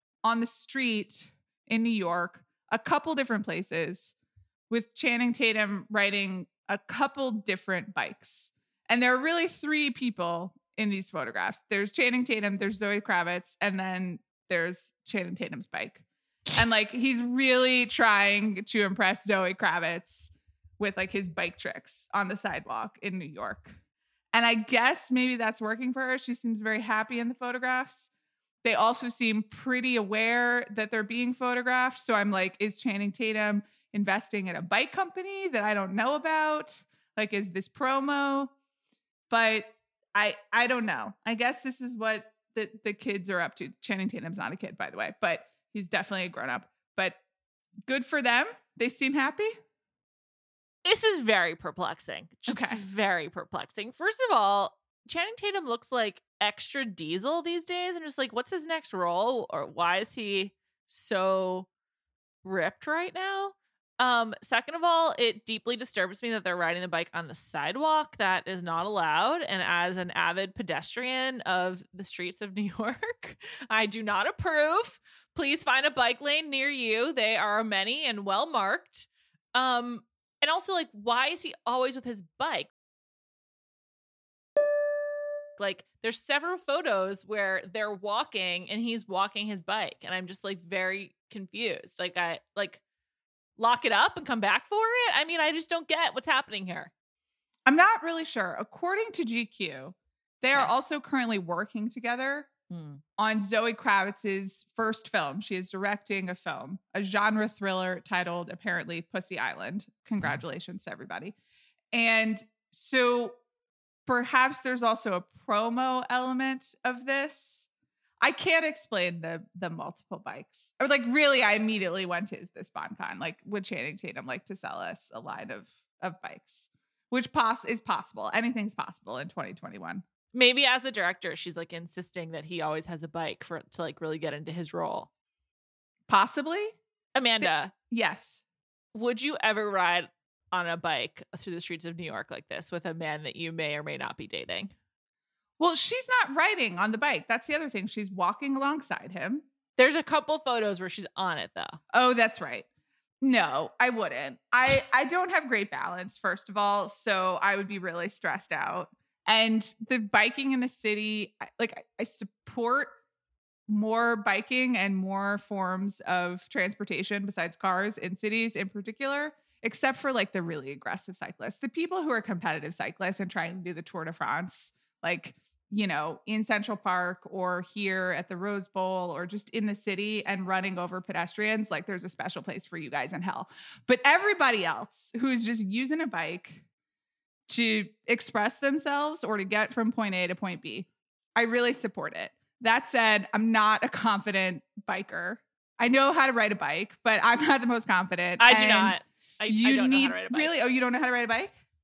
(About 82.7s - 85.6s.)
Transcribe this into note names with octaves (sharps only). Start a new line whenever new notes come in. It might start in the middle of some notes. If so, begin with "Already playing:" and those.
D5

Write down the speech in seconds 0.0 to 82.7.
on the street in New York, a couple different places, with Channing Tatum riding a couple different bikes. And there are really three people in these photographs. There's Channing Tatum, there's Zoe Kravitz, and then there's Channing Tatum's bike. And like he's really trying to impress Zoe Kravitz with like his bike tricks on the sidewalk in New York. And I guess maybe that's working for her. She seems very happy in the photographs. They also seem pretty aware that they're being photographed. So I'm like, is Channing Tatum investing in a bike company that I don't know about? Like, is this promo? But I I don't know. I guess this is what the, the kids are up to. Channing Tatum's not a kid, by the way, but he's definitely a grown up. But good for them. They seem happy. This is very perplexing. Just Okay. very perplexing. First of all, Channing Tatum looks like extra diesel these days. I'm just like, what's his next role? Or why is he so ripped right now? Um, second of all, it deeply disturbs me that they're riding the bike on the sidewalk. That is not allowed. And as an avid pedestrian of the streets of New York, I do not approve. Please find a bike lane near you. They are many and well marked. Um, and also, like, why is he always with his bike?